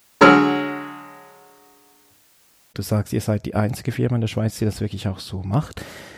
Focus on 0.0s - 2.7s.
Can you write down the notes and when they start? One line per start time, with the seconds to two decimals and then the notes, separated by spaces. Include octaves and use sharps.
0.21 D3 F#3 G#3 C#5 E6 F6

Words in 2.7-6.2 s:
Du sagst, ihr seid die einzige Firma in der Schweiz, die das wirklich auch so macht.